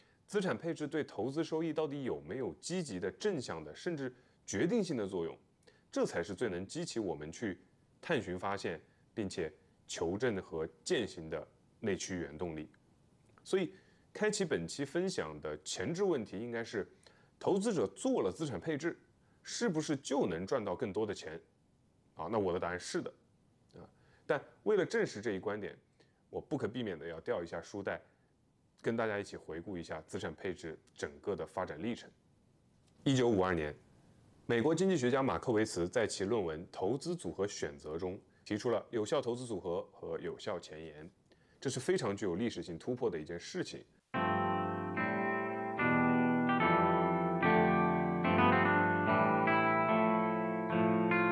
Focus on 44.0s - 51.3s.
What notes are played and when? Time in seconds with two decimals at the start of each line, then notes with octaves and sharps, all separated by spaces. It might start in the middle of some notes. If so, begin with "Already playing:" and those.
44.14 G2 F3 A3 C4
44.96 A2 G3 C4
45.78 E2 B2 G3 D4
46.49 G4
46.60 F2 E3 G3 A4
47.42 F2 D3 A3 G4
48.24 G2 F3 A3 C4
48.38 B3
48.52 C4
48.65 D4
49.07 A2 E3 G3
49.47 E4
49.88 A2 F3 A3
50.70 A2 F3 A3
51.11 F4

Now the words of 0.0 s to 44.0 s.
资产配置对投资收益到底有没有积极的、正向的，甚至决定性的作用，这才是最能激起我们去探寻发现，并且求证和践行的内驱原动力。所以，开启本期分享的前置问题应该是：投资者做了资产配置。是不是就能赚到更多的钱？啊，那我的答案是的，啊，但为了证实这一观点，我不可避免的要掉一下书袋，跟大家一起回顾一下资产配置整个的发展历程。一九五二年，美国经济学家马克维茨在其论文《投资组合选择》中提出了有效投资组合和有效前沿，这是非常具有历史性突破的一件事情，